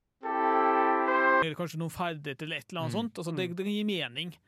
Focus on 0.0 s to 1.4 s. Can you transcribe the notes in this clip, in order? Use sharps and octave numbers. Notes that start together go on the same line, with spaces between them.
C4 E4 G4 A4
C5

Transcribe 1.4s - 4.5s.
eller kanskje noen ferdigheter eller et eller annet Mm. sånt. Altså, det, det kan gi mening.